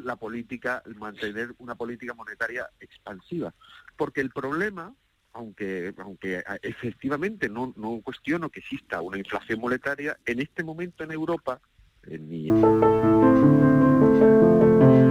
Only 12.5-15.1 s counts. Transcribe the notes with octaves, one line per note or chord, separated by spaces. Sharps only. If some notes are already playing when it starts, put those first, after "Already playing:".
Already playing: A2
A4
A4
A2
C4
D3
C4
C4
A3
A3
F3
A3
C3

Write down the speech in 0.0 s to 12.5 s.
la política, mantener una política monetaria expansiva. Porque el problema, aunque, aunque efectivamente no, no cuestiono que exista una inflación monetaria, en este momento en Europa, ni